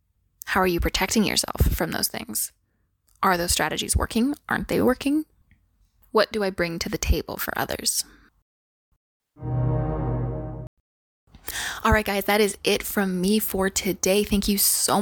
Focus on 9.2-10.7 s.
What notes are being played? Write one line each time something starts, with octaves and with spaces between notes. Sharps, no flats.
A1 D#2 B2 D#3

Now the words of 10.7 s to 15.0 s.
All right, guys, that is it from me for today. Thank you so